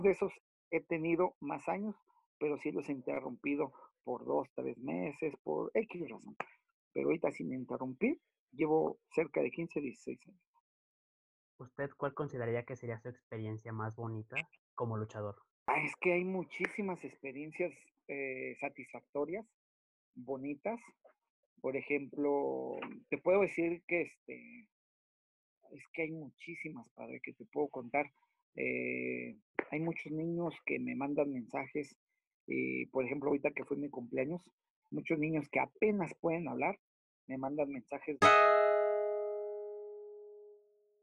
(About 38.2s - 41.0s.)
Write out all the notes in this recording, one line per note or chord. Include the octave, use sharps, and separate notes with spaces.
G#4 D#5 E5 F#5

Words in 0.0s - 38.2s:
de esos he tenido más años, pero sí los he interrumpido por dos, tres meses, por X razón. Pero ahorita sin interrumpir, llevo cerca de 15, 16 años. ¿Usted cuál consideraría que sería su experiencia más bonita como luchador? Ah, es que hay muchísimas experiencias eh, satisfactorias, bonitas. Por ejemplo, te puedo decir que este, es que hay muchísimas, padre, que te puedo contar. Eh, hay muchos niños que me mandan mensajes, y por ejemplo, ahorita que fue mi cumpleaños, muchos niños que apenas pueden hablar, me mandan mensajes